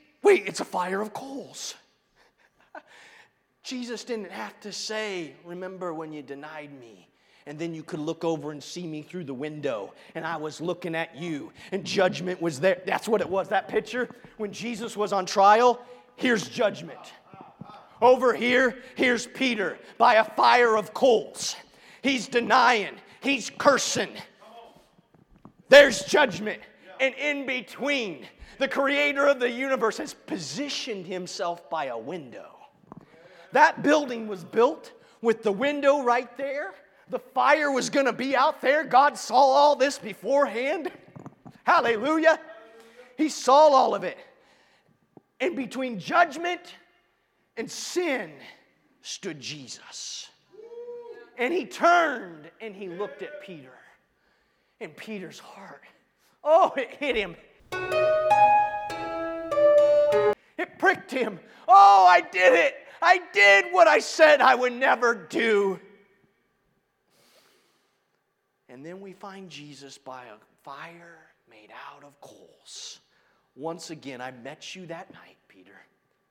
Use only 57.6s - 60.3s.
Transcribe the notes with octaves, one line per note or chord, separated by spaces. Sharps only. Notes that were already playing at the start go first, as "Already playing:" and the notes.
F#4
D#5
G#5
E4
D5
D4
G#3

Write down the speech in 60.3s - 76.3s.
It pricked him. Oh, I did it. I did what I said I would never do. And then we find Jesus by a fire made out of coals. Once again, I met you that night, Peter,